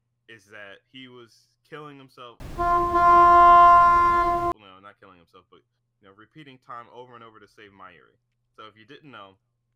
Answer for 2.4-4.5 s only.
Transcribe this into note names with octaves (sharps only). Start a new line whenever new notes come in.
F4
F4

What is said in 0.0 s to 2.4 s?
is that he was killing himself.